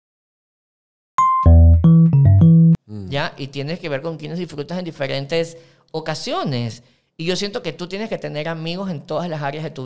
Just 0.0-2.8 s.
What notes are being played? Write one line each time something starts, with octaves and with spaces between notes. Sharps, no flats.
C6
E2
E3
C#3
G2
E3